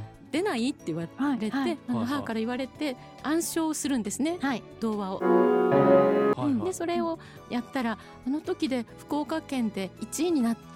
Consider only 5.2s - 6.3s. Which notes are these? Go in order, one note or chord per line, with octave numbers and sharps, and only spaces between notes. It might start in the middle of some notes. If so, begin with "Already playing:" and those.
Already playing: F#3 B3 F4 G#4 C#5
C#3 G#3 C#4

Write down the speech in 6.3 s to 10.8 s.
はいはい。でそれをやったらあの時で福岡県で1位になっ